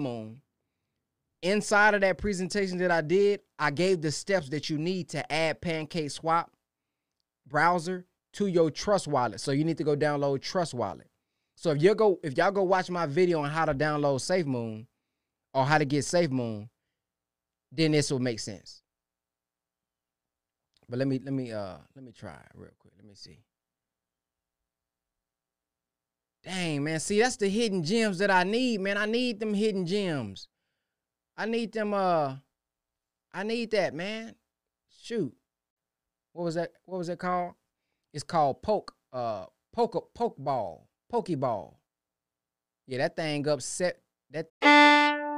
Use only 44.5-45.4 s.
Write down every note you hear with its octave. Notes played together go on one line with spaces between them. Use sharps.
D4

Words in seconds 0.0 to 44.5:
Moon. Inside of that presentation that I did, I gave the steps that you need to add Pancake Swap browser to your Trust Wallet. So you need to go download Trust Wallet. So if you go, if y'all go watch my video on how to download Safe Moon or how to get Safe Moon, then this will make sense. But let me let me uh let me try real quick. Let me see. Dang, man. See, that's the hidden gems that I need, man. I need them hidden gems. I need them uh I need that, man. Shoot. What was that? What was it called? It's called poke uh poke poke ball. Pokeball. Yeah, that thing up set that